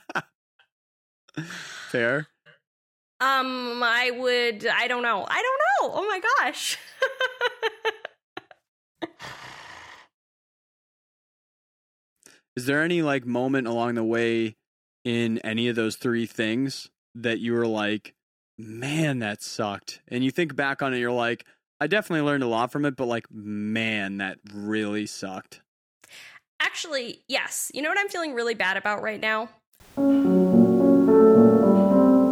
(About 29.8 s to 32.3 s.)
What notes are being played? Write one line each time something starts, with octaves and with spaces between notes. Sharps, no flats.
C#4
F#3
A#2
C#4
A3
A#2
G3
C4